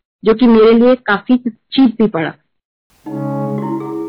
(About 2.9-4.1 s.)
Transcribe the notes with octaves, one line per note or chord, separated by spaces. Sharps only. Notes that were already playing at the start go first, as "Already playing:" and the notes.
C#3 G#3 C#4 D#4
F#4
E4
G#4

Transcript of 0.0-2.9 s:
जो कि मेरे लिए काफ़ी चीप भी पड़ा।